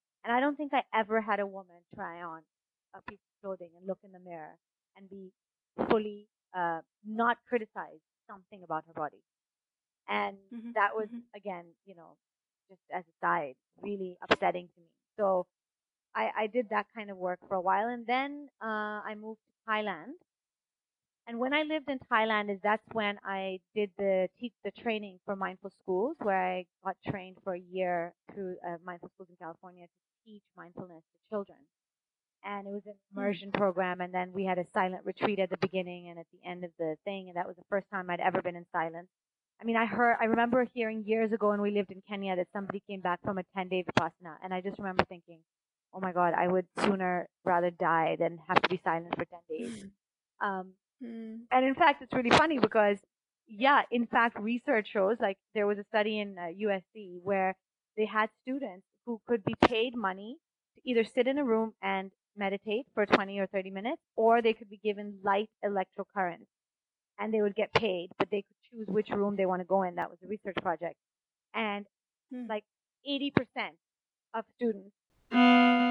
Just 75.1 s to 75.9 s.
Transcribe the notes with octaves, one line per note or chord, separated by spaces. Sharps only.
B3 F5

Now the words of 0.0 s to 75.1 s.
and I don't think I ever had a woman try on a piece of clothing and look in the mirror and be fully uh, not criticize something about her body. And mm-hmm. that was, mm-hmm. again, you know, just as a side, really upsetting to me. So I, I did that kind of work for a while. And then uh, I moved to Thailand. And when I lived in Thailand, is that's when I did the teach the training for mindful schools, where I got trained for a year through uh, mindful schools in California to teach mindfulness to children. And it was an hmm. immersion program, and then we had a silent retreat at the beginning and at the end of the thing, and that was the first time I'd ever been in silence. I mean, I heard, I remember hearing years ago when we lived in Kenya that somebody came back from a 10 day Vipassana, and I just remember thinking, oh my God, I would sooner rather die than have to be silent for 10 days. Hmm. Um, mm. And in fact, it's really funny because, yeah, in fact, research shows, like there was a study in uh, USC where they had students who could be paid money to either sit in a room and meditate for 20 or 30 minutes, or they could be given light electrocurrents and they would get paid, but they could choose which room they want to go in. That was a research project. And hmm. like 80% of students